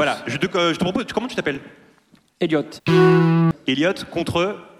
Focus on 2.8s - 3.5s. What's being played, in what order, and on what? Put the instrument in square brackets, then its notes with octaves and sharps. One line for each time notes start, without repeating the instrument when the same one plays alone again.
[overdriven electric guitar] E3 [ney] F#4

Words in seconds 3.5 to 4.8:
Elliot contre